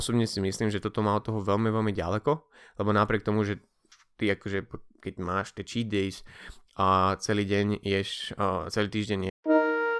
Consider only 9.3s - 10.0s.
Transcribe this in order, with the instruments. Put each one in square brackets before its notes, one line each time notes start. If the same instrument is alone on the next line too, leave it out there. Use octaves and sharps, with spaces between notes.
[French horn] D#4 [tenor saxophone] A#4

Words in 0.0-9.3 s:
osobne si myslím, že toto má od toho veľmi, veľmi ďaleko, lebo napriek tomu, že ty akože, keď máš tie cheat days, a celý deň ješ, celý týždeň